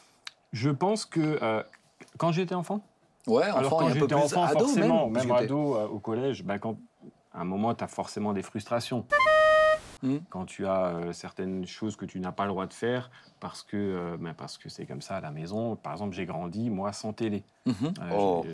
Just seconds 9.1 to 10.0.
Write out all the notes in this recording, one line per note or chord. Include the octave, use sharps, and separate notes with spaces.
D5
C6
D#5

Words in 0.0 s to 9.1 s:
Je pense que euh, quand j'étais enfant, Ouais, alors enfant, quand un peu j'étais plus enfant, ado forcément, même, même, ado euh, au collège, bah, quand, à un moment, tu as forcément des frustrations.